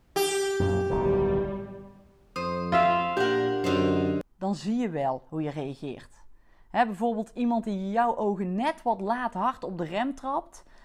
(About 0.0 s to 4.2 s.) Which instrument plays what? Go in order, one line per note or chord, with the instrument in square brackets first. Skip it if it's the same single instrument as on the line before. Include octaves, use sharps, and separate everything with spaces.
[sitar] G4
[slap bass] F#2 A#2
[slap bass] D1 B1 D#3 [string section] G3
[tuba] F2 [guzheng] C5 [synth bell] D#6
[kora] F4 E5 F5
[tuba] A#2 [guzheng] D4 A#4 [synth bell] G4 F#5
[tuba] F#2 [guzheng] D3 D#4 C5